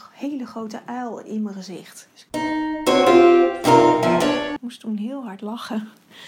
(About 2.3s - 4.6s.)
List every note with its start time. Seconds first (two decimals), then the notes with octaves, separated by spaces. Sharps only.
2.34 D#4
2.87 C4 F#4 C#5
3.06 C4 F4 G4
3.64 G2 C3 D#4 F4 A#4
4.03 E2 F3 E4 G#5
4.20 D4 C#5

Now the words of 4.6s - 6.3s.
moest toen heel hard lachen.